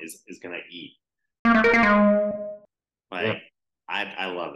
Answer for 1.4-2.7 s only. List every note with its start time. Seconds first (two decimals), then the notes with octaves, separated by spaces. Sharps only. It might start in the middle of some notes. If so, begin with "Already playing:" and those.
1.45 A#3
1.55 A3
1.64 A#4
1.74 A#3
1.83 G#3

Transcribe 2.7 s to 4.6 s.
Like yeah. I I love